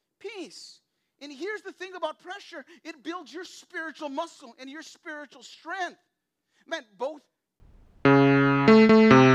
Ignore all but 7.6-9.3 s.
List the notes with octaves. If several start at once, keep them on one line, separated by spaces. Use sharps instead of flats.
C#3
A3
A3
C3